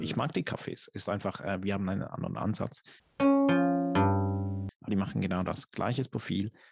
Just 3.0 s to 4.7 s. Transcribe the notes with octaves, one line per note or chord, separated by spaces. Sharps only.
C#4
F3
G2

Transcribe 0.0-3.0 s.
ich mag die Kaffees. Ist einfach, äh, wir haben einen anderen Ansatz.